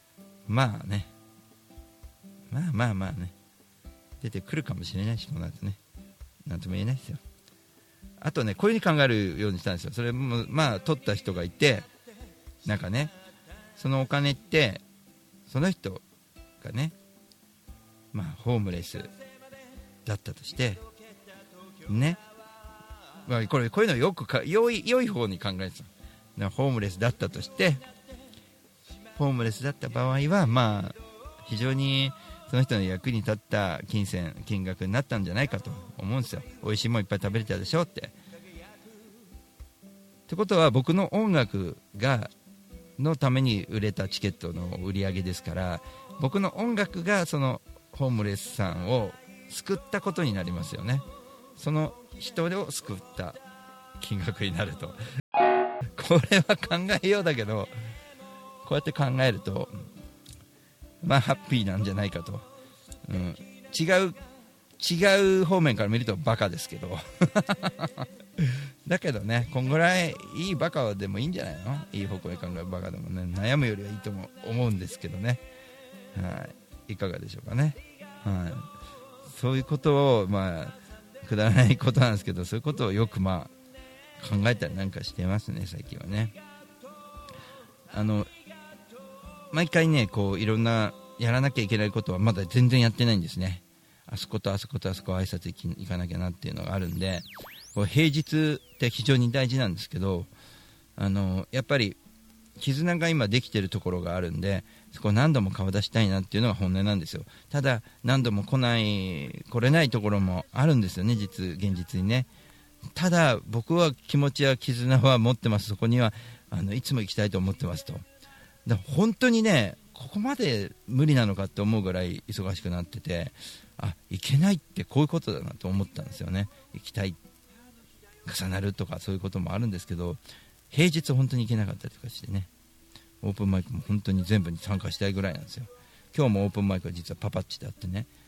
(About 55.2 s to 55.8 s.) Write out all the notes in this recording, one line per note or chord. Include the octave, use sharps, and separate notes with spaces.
F#4 D#5 F5 G#5